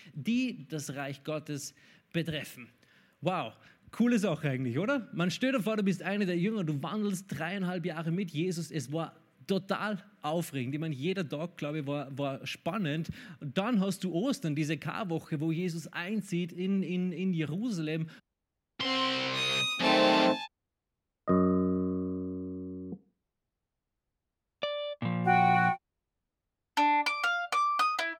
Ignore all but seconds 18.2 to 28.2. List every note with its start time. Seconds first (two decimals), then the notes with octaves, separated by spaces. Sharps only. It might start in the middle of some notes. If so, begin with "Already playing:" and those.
18.80 C2 C4 F#5 C6
19.33 D#6
19.80 F#2 D#3 G3 A3 C4 G#5 A5
21.28 F#2 D#5
24.63 D5
25.02 A#2 F3
25.25 F#4 G5
26.77 D4
27.06 D6
27.24 F5
27.52 D6
27.79 D#6
27.99 E4